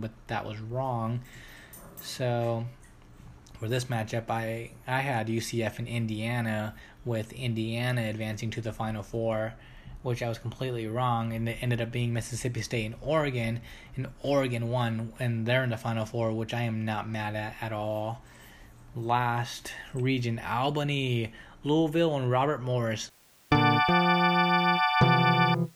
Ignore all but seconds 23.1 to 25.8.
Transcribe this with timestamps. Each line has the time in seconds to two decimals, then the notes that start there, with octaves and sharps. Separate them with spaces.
23.52 A#2 D3 F#5 A5 D6
23.89 F3
25.01 C3 E3 F3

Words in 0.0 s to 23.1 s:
but that was wrong. So for this matchup, I I had UCF and Indiana with Indiana advancing to the Final Four, which I was completely wrong, and it ended up being Mississippi State and Oregon, and Oregon won, and they're in the Final Four, which I am not mad at at all. Last region, Albany, Louisville, and Robert Morris.